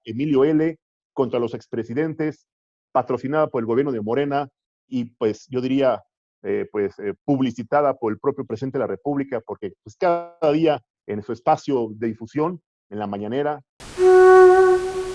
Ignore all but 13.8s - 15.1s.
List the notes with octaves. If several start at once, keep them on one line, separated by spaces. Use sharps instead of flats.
F#4